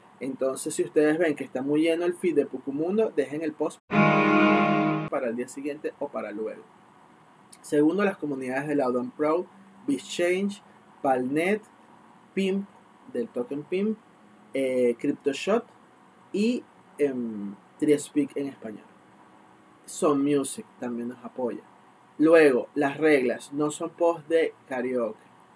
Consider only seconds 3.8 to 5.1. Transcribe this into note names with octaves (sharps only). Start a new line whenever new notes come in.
D#3 G3 G#3 F4